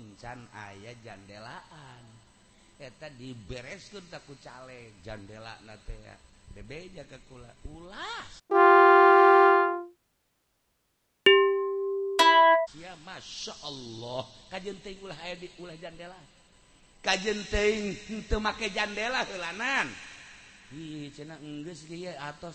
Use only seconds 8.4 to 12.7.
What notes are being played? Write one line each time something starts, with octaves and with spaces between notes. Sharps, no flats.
F4 G4
G4
E4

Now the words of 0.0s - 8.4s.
encan ayah jandelaan. Eta dibereskeun takut caleg jandela na teh bebeja ke kula. Ulah